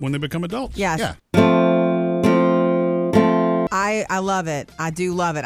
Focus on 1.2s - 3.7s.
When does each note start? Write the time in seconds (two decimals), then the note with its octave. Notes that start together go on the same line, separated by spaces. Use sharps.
1.34 F3 A3 C4
2.23 F3 A3 C4
3.13 F3 A3 C4